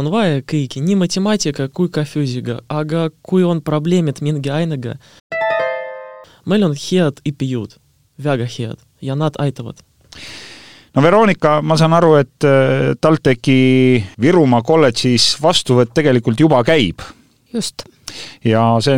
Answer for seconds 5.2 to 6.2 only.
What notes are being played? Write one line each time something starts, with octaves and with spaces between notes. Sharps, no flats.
E5
A5
D#5
C5